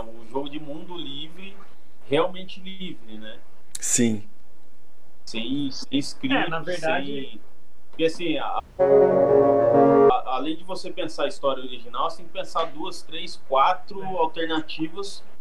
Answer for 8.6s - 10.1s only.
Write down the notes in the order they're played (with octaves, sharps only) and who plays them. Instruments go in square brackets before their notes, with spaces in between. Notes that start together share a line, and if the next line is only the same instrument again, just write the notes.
[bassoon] C#3 [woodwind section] F#3
[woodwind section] G#3
F#3
[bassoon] A#2 [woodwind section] C#3
[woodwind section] C#3
C#3
A#2
[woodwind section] C#3 [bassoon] A#3